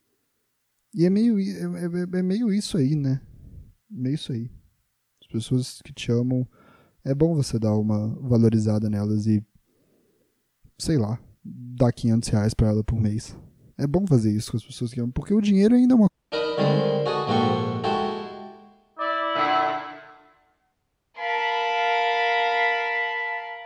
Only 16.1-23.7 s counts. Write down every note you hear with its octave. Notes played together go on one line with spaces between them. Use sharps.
D4 D#4 A#4 D#5 B5
D3 D#3 G3 G#3 C4
F#4 G#4 A4 D#5
A#1 G#2 F#4 G4 A4 C#6
G#3 E4 F#4 G4 A4
E4 D5
A#2 D3 E5
A#4 F5 A5 B5